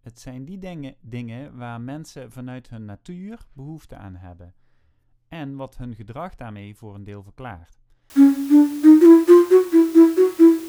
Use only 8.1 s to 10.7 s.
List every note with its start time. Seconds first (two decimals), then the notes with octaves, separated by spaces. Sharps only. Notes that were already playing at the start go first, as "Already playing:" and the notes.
8.16 C#4
8.50 D4
8.83 D#4
9.01 F4
9.06 E4
9.28 F4
9.51 F#4
9.73 E4
9.95 E4
10.17 F#4
10.39 E4